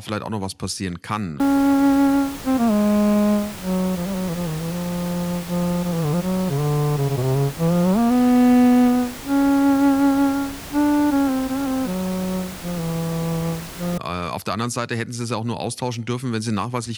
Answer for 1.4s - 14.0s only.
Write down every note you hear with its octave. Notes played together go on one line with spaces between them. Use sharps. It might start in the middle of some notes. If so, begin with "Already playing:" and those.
Already playing: C#4
C4
A#3
G#3
F#3
F3
G3
F#3
E3
F3
D#3
E3
F3
F3
F3
E3
D3
F3
F#3
C#3
D3
C#3
C#3
B2
C3
C#3
E3
F3
F#3
A#3
B3
C#4
D4
C#4
C4
C4
C#4
C4
F#3
F3
E3
F3